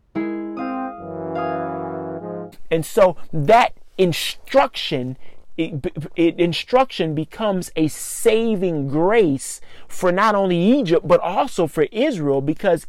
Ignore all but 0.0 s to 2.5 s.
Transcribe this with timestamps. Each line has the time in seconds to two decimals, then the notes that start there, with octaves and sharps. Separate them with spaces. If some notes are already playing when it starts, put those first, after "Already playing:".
0.15 G#3 E4 G#4
0.57 C4 F5 D#6
0.98 F#2 E3
1.35 F5 G#5 D#6
2.20 G#2 F3 G#3